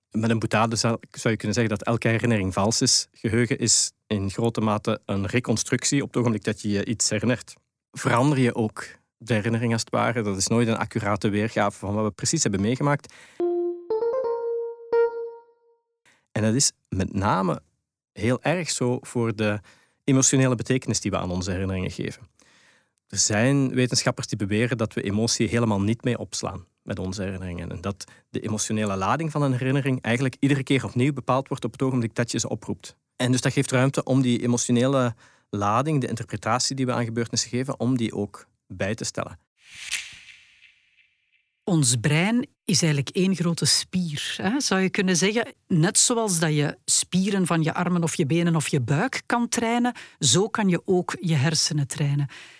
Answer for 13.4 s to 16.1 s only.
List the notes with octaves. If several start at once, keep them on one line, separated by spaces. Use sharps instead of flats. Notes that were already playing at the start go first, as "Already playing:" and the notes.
Already playing: F4
A4
A#4
C5
A#4
A#4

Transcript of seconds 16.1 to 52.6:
En dat is met name heel erg zo voor de emotionele betekenis die we aan onze herinneringen geven. Er zijn wetenschappers die beweren dat we emotie helemaal niet mee opslaan met onze herinneringen. En dat de emotionele lading van een herinnering eigenlijk iedere keer opnieuw bepaald wordt op het ogenblik dat je ze oproept. En dus dat geeft ruimte om die emotionele lading, de interpretatie die we aan gebeurtenissen geven, om die ook bij te stellen. Ons brein is eigenlijk één grote spier. Hè? Zou je kunnen zeggen, net zoals dat je spieren van je armen of je benen of je buik kan trainen, zo kan je ook je hersenen trainen.